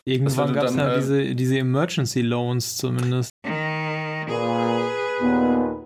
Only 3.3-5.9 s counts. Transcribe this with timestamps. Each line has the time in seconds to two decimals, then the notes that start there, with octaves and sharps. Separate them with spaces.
3.44 D#3
4.30 A#2 G#4 B4
5.20 D#2 A#2 B3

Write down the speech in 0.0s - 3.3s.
Irgendwann gab es ja äh, diese, diese Emergency Loans zumindest.